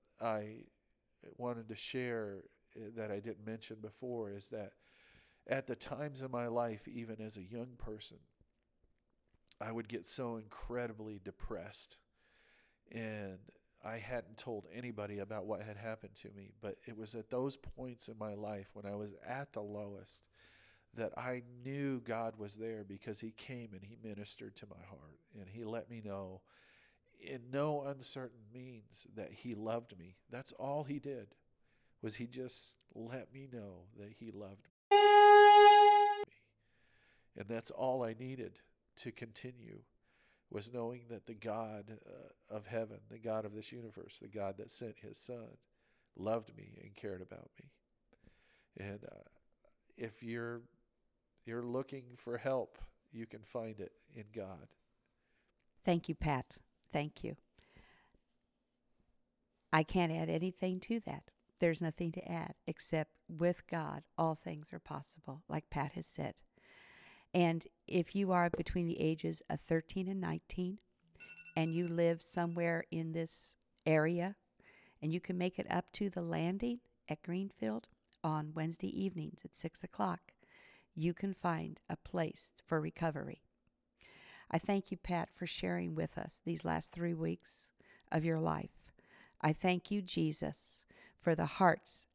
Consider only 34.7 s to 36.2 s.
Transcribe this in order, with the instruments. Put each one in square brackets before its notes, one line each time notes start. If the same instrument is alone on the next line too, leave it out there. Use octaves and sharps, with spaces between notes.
[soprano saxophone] G#4